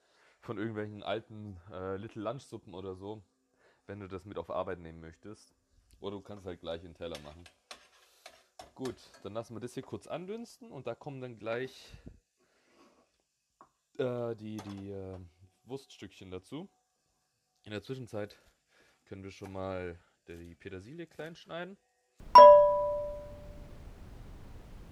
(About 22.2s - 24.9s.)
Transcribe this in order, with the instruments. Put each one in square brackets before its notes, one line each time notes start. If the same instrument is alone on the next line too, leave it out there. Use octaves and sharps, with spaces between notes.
[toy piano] D5 B5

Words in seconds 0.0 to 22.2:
von irgendwelchen alten äh, Little Lunch Suppen oder so, wenn du das mit auf Arbeit nehmen möchtest. Oder du kannst halt gleich in den Teller machen. Gut, dann lassen wir das hier kurz andünsten und da kommen dann gleich äh, die, die äh, Wurststückchen dazu. In der Zwischenzeit können wir schon mal die Petersilie klein schneiden.